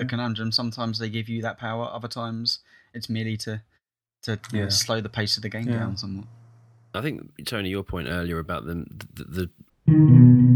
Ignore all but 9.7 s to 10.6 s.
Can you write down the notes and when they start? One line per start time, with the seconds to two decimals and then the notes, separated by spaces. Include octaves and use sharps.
9.88 D#3
10.08 B2
10.39 B2